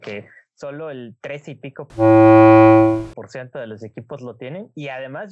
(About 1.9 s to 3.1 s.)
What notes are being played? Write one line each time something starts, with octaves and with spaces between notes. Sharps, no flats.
A2